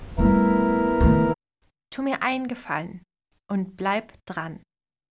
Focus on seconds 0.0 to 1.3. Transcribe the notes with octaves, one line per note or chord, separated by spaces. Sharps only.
G3 A3 B3 E4 A#4
D#3 A3